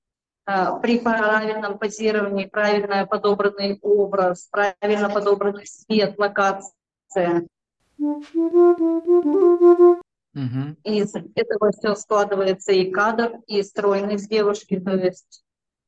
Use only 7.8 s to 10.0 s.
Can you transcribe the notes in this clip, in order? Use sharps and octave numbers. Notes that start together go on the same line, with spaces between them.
D4
E4
F4
E4
F4
D4
G4
F4
F4
F4